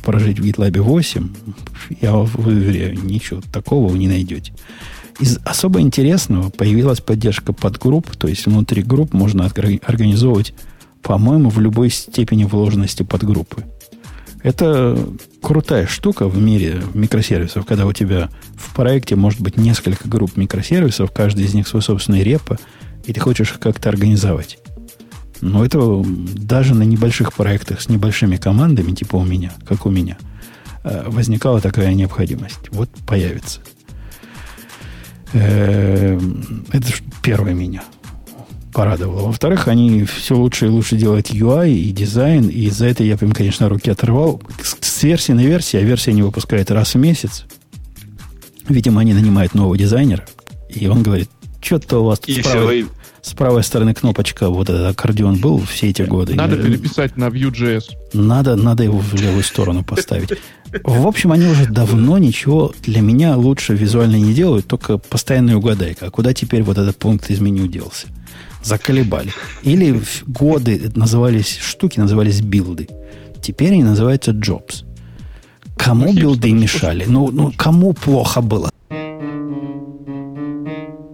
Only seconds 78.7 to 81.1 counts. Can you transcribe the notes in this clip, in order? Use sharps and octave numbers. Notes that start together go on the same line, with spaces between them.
D#3
D3
C#3
C#3
D3
D#3